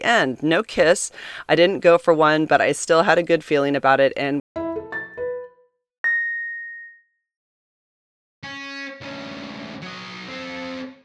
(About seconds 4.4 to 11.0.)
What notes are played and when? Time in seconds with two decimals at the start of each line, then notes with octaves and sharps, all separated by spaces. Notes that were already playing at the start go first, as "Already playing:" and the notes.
4.56 E4
4.76 A4
4.92 A6
5.17 B4
6.04 A#6
8.43 C#4
9.01 D2 C#4
9.82 F#3 D#5
10.28 C4 A4